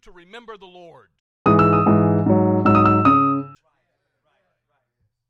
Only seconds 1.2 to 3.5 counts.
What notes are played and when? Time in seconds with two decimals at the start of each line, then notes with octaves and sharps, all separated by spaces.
1.46 G#2 E3 G#3 D#6
1.59 E6
1.73 D#6
1.86 G#2 E3 G#3
2.26 G#2 F#3
2.65 G#2 F#3 E6
2.75 D#6
2.85 E6
3.05 C#3 D#6